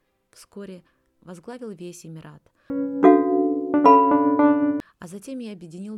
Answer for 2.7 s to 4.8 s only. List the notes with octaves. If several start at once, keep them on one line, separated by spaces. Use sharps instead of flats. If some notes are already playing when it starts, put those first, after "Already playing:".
Already playing: C#4 B4
D4 F#4 A4 F5
D4
C#4 A4 F5 B5
D4
D4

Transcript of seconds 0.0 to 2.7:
Вскоре возглавил весь Эмират,